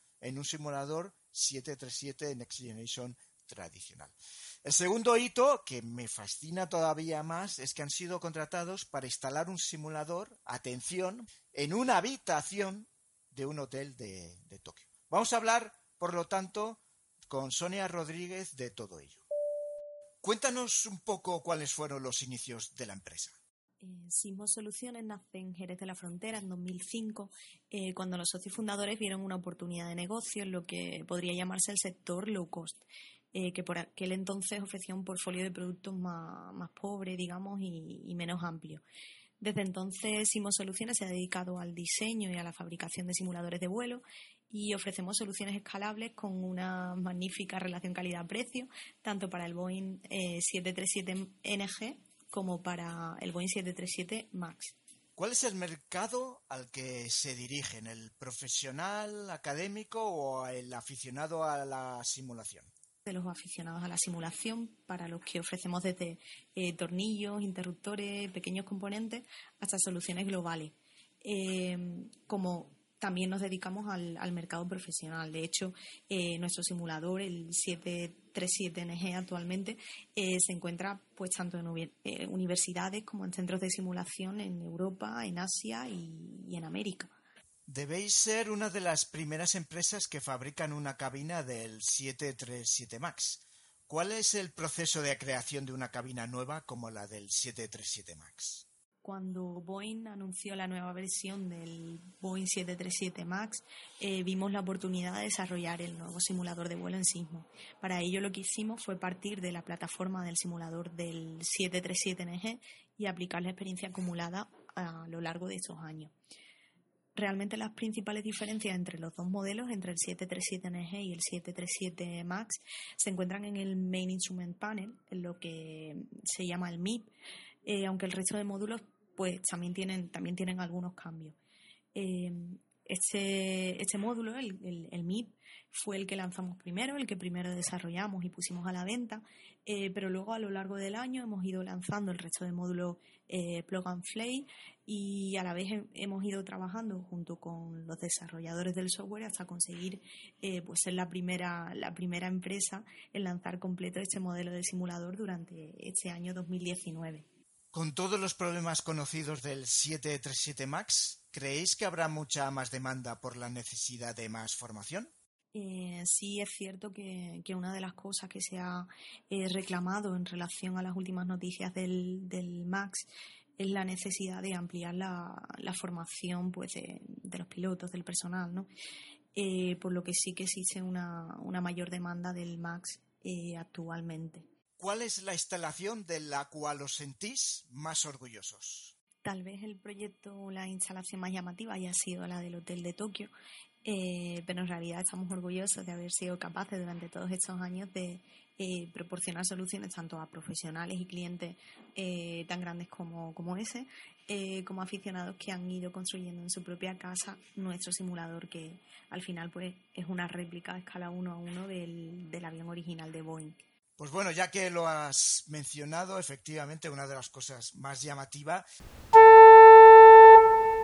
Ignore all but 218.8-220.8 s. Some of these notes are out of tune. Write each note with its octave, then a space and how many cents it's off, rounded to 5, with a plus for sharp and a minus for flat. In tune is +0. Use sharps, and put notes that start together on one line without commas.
A4 +20